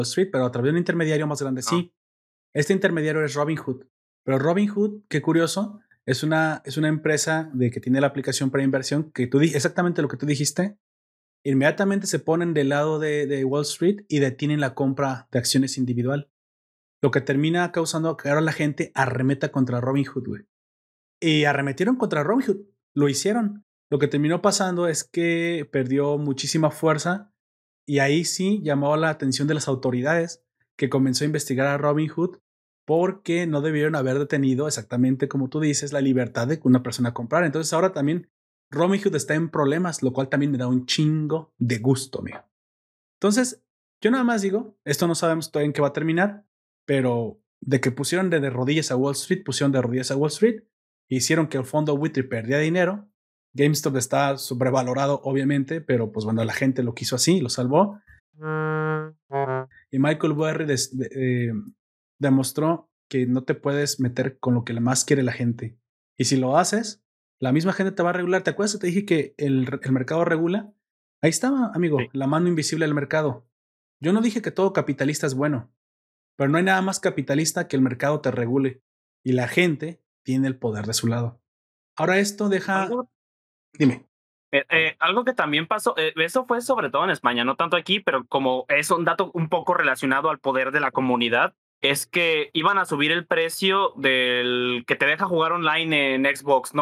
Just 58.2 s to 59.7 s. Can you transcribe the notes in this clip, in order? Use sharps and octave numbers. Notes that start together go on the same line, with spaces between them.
D#3
C#3
C3